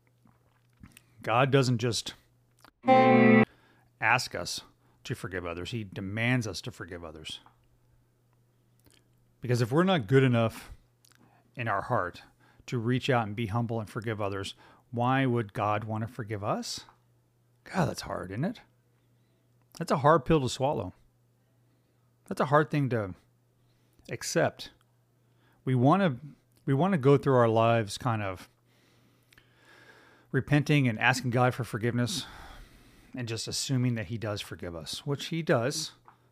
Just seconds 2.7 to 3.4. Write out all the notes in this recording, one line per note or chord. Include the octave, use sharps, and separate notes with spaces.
B2 A3 C4